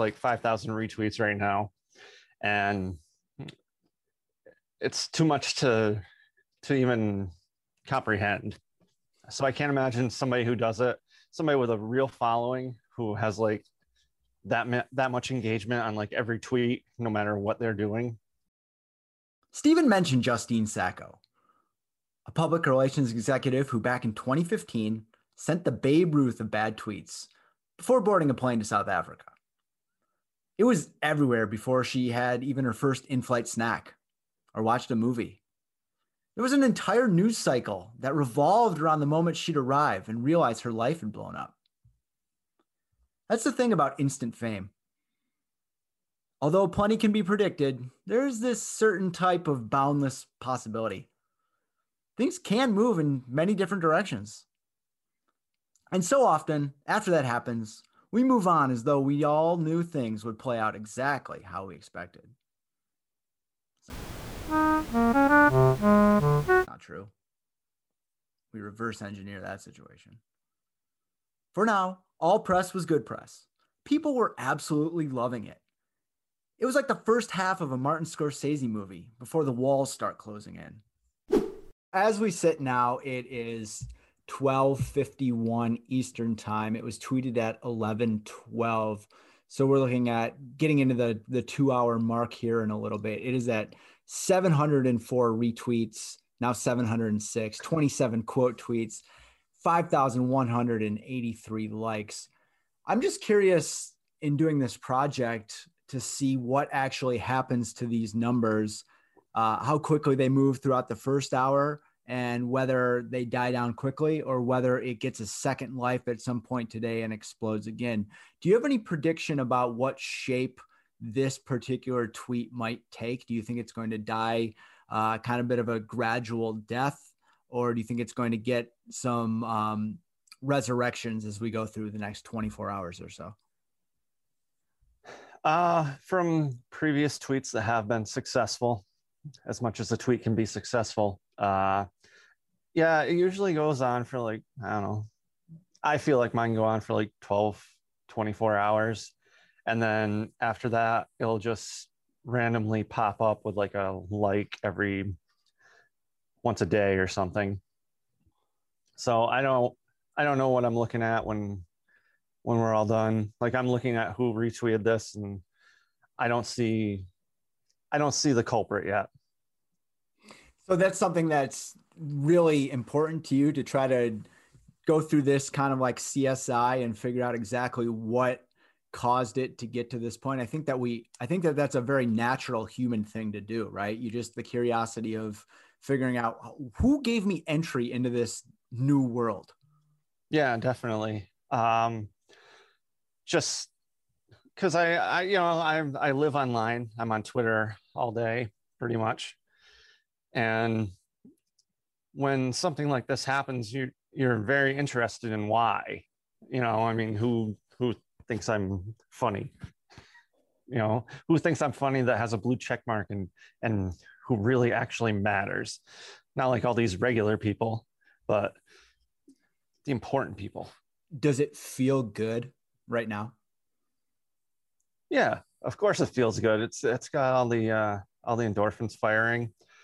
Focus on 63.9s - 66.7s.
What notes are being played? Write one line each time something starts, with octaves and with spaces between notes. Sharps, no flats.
D#4
A#3
C#4
D4
C3
G#3
D3
F#4